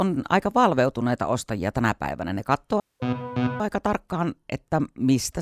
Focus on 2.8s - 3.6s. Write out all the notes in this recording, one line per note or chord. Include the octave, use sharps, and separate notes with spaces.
B2 B4
B2